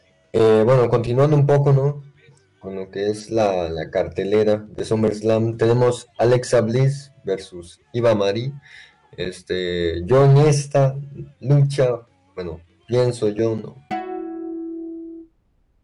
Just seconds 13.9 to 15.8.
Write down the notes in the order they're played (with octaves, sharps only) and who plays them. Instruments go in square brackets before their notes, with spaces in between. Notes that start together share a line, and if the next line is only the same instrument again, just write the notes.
[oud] E4 F#4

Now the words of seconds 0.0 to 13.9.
eh, bueno, continuando un poco, ¿no? Con lo que es la, la cartelera de SummerSlam, tenemos Alexa Bliss versus Iva Marie. Este, yo en esta lucha, bueno, pienso yo ¿no?